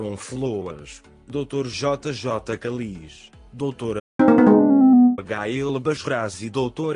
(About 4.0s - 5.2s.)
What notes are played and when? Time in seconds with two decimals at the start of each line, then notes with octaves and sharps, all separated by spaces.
4.19 C4 D#4
4.28 A#3
4.38 B3
4.47 G#3
4.59 D4
4.70 C#4
4.81 C4
4.93 B3